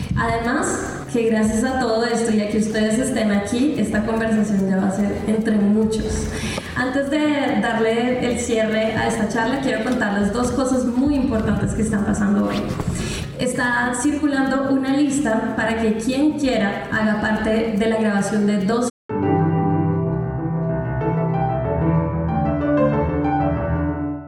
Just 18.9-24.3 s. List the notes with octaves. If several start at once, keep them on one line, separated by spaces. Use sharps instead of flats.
G2 A4
E3 G4
E3
G4
G2
E3
C3
C2
C2
E3
C3
C2
C2
E3 A4
C3 E5
C2 G5
C2 E5
E2 A4
E3
E3
E2
D2 G5
D3 E5
D3 D5
D2 C5
E2 A4
D3 A4
D3 G5
E2 E5
E2
D3
D3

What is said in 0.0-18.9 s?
Además, que gracias a todo esto y a que ustedes estén aquí, esta conversación ya va a ser entre muchos. Antes de darle el cierre a esta charla, quiero contarles dos cosas muy importantes que están pasando hoy. Está circulando una lista para que quien quiera haga parte de la grabación de dos